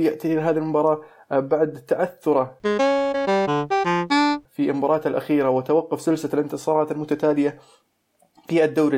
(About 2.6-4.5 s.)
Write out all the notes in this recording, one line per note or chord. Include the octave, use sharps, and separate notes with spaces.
G#3
C#4
C#4
G3
D3
G4
F3
D4